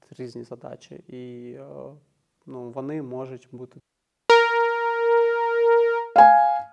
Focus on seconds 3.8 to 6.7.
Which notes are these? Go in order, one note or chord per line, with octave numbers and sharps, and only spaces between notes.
A#4
F5 G#5